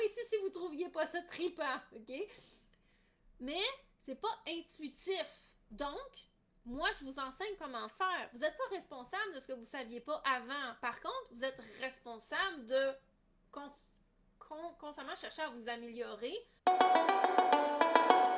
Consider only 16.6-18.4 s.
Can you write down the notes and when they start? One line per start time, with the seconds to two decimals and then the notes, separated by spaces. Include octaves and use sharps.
16.67 F#4
16.81 F#4
16.95 E4
17.09 G4
17.24 F#4
17.38 F#4
17.53 D4
17.81 E4
17.95 E4
18.10 F#4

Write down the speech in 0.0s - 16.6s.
ici si vous trouviez pas ça tripant, ok? Mais c'est pas intuitif. Donc, moi, je vous enseigne comment faire. Vous n'êtes pas responsable de ce que vous ne saviez pas avant. Par contre, vous êtes responsable de constamment chercher à vous améliorer